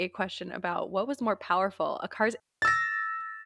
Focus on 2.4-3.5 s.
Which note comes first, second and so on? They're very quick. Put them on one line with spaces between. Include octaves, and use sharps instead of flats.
A6 E6 A#6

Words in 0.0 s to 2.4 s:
a question about what was more powerful, a car's